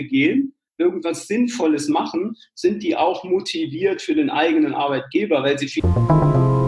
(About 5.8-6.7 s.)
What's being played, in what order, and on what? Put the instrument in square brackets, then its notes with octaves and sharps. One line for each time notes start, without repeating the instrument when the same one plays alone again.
[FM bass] F2 [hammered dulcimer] F3
[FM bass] A#2
[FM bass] D#3 [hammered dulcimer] G#3 C4 E4
[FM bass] D3
[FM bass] C3 [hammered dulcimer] F3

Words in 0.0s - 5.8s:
gehen, irgendwas Sinnvolles machen, sind die auch motiviert für den eigenen Arbeitgeber, weil sie für